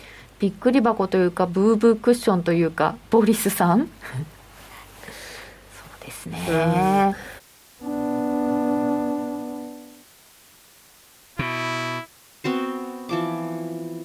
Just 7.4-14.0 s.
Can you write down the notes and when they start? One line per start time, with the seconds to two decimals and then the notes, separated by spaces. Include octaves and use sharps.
7.82 B3 D4
11.39 B2 E4
12.44 B3 C4 F#4 C5
13.09 E3 F3 D6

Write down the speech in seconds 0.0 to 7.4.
びっくり箱というかブーブークッションというかボリスさん。そうですね、